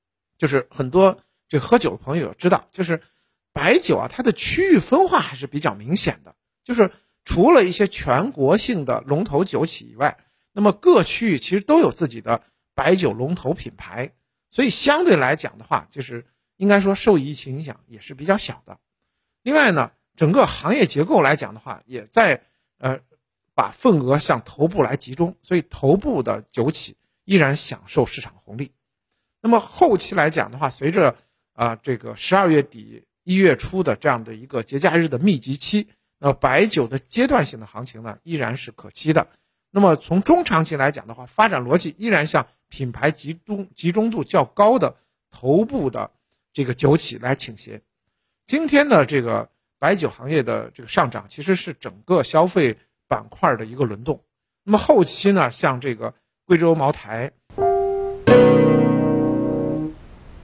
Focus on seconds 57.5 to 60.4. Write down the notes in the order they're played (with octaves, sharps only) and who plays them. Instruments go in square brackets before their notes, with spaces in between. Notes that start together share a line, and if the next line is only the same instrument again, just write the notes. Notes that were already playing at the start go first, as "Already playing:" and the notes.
[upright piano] G4 F5
[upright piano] B2 A3 C#4 [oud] D#3 B3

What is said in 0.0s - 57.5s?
就是很多这喝酒的朋友知道，就是白酒啊，它的区域分化还是比较明显的。就是除了一些全国性的龙头酒企以外，那么各区域其实都有自己的白酒龙头品牌，所以相对来讲的话，就是应该说受疫情影响也是比较小的。另外呢，整个行业结构来讲的话，也在呃。把份额向头部来集中，所以头部的酒企依然享受市场红利。那么后期来讲的话，随着啊这个十二月底一月初的这样的一个节假日的密集期，那白酒的阶段性的行情呢依然是可期的。那么从中长期来讲的话，发展逻辑依然向品牌集中集中度较高的头部的这个酒企来倾斜。今天的这个白酒行业的这个上涨，其实是整个消费。板块的一个轮动，那么后期呢，像这个贵州茅台、